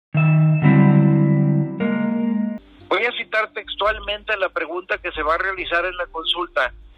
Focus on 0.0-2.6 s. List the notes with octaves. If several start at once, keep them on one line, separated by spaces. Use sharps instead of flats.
D#3 E5
D3 F#3 G3 C4 E4
G#3 A#3 A#4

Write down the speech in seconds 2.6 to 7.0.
Voy a citar textualmente la pregunta que se va a realizar en la consulta